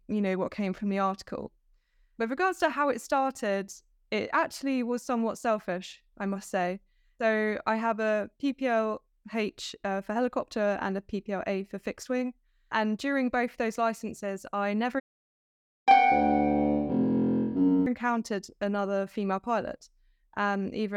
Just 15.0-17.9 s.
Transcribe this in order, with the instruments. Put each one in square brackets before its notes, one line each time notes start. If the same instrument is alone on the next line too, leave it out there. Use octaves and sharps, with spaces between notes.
[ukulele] F#5 G5
[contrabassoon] D2
F1
F#2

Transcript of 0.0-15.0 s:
you know, what came from the article. With regards to how it started, it actually was somewhat selfish, I must say. So I have a PPLH uh, for helicopter and a PPLA for fixed wing. And during both those licenses, I never